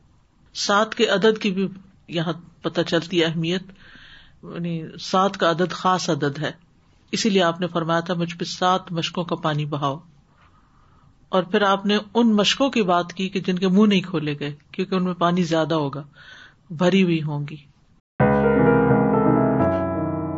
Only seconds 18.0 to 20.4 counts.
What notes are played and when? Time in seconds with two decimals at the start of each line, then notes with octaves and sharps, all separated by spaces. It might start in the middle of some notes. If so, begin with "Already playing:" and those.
18.20 C#2 B4
18.44 A#4
18.56 C3 E3
18.66 A#4
18.89 C#2 A#4
19.13 A4
19.25 C3 E3 D#4
19.36 E4
19.59 F#2 E4
19.95 D#3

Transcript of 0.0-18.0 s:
سات کے عدد کی بھی یہاں پتہ چلتی اہمیت یعنی سات کا عدد خاص عدد ہے اسی لیے آپ نے فرمایا تھا مجھ پہ سات مشقوں کا پانی بہاؤ اور پھر آپ نے ان مشقوں کی بات کی کہ جن کے منہ نہیں کھولے گئے کیونکہ ان میں پانی زیادہ ہوگا بھری ہوئی ہوں گی